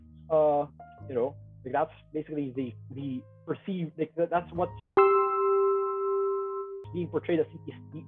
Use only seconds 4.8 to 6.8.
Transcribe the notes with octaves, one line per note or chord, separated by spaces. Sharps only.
G4 C6 E6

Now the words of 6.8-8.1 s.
being portrayed as the, the